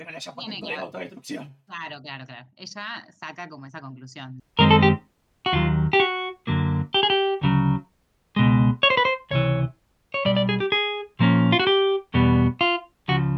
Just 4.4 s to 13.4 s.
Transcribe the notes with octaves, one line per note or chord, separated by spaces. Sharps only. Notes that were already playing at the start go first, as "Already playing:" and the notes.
F#2 D#3 G#3 C4 A#4
A4
G4
F#4
D#2 D#3 F#3 F4
G4
F#4
F#2 D3 F#3 A#3
G4
G#4
G4
D2 C#3 F#3
C#2 B2 G#3
C#5
C5
B4
C5
C#2 C3 E3 C#5
C#5
B1 B2 G3 D5
D5
G#4
G4
G#4
A#2 F3 A#3 C#4
F4
F#4
G4
E2 B2 G3 B3
F4
C#2 C#3 F3 F#4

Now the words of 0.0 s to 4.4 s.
no le haya puesto un código de autodestrucción. Claro, claro, claro. Ella saca como esa conclusión,